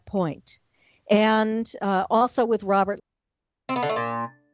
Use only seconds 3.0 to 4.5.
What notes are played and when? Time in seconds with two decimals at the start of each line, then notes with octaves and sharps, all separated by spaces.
3.69 C4
3.76 B3
3.83 D3
3.89 A3
3.96 A#2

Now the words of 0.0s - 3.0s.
point, and uh, also with Robert